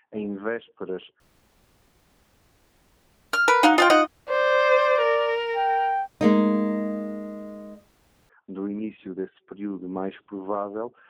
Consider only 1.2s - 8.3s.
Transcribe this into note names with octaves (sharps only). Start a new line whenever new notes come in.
F6
A#4 B4
F#3 D#4 F5 F#5
F4 D#5 F#5 G5
D#4 F4 D#5 F#5
C5 D5
A#4
G5
G#3 A#3 D#4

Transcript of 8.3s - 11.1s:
do início desse período mais provável,